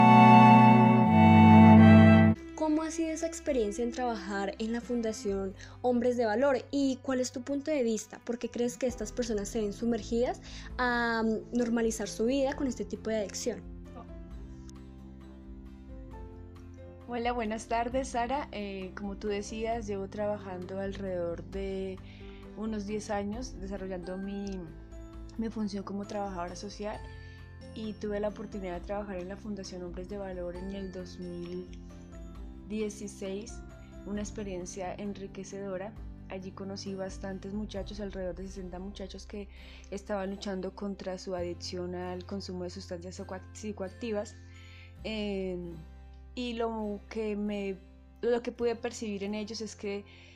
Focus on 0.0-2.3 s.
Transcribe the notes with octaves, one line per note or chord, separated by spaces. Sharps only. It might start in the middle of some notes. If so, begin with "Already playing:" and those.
Already playing: B2 F#3 A3 F#5 A5
G2 E3 A3 F#5 A5
E5 G5